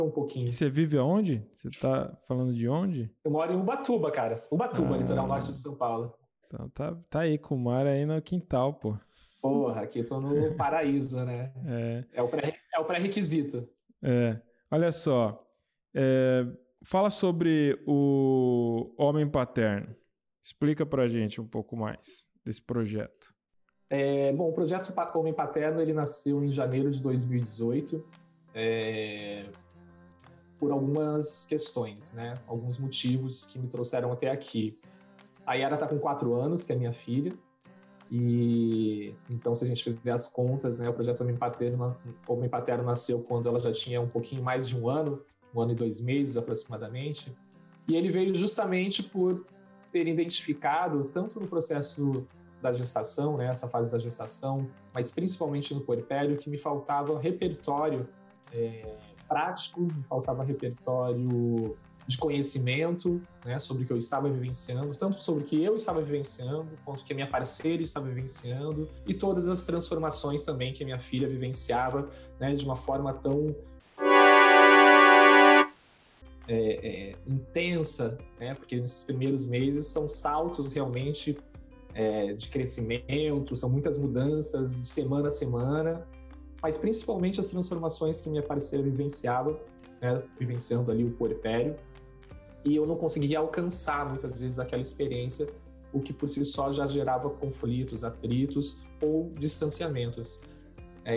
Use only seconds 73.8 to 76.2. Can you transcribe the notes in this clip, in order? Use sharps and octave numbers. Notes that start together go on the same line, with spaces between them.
D4 F#4 G4 B4 C#5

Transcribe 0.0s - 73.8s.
um pouquinho. E você vive aonde? Você está falando de onde? Eu moro em Ubatuba, cara. Ubatuba, ah, litoral norte de São Paulo. Então tá, tá aí com o mar aí no quintal, pô. Porra, aqui eu tô no paraíso, né? É, é o pré-requisito. É. Olha só, é, fala sobre o Homem Paterno. Explica para a gente um pouco mais desse projeto. É, bom, o projeto Homem Paterno ele nasceu em janeiro de 2018 é, por algumas questões, né? Alguns motivos que me trouxeram até aqui. A Yara está com quatro anos, que é minha filha, e então, se a gente fizer as contas, né, o projeto Homem Paterno, Homem Paterno nasceu quando ela já tinha um pouquinho mais de um ano, um ano e dois meses aproximadamente. E ele veio justamente por ter identificado, tanto no processo da gestação, né, essa fase da gestação, mas principalmente no puerpério, que me faltava repertório é, prático, me faltava repertório de conhecimento né, sobre o que eu estava vivenciando, tanto sobre o que eu estava vivenciando, quanto que a minha parceira estava vivenciando, e todas as transformações também que a minha filha vivenciava né, de uma forma tão